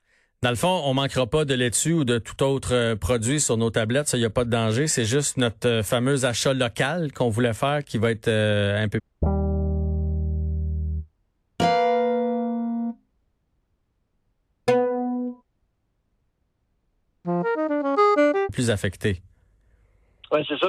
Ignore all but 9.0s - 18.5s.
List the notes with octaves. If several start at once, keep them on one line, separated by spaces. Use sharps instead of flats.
D#2 G3
A#3 B4 F5
B3
F3
A#4
D#4
D4
C#4
G#4
D4
G4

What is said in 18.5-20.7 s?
plus affecté. Oui, c'est ça.